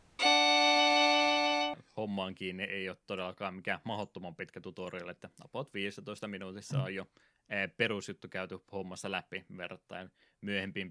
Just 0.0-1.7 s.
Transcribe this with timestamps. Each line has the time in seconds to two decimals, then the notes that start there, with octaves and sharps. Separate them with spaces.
0.20 D4 F#5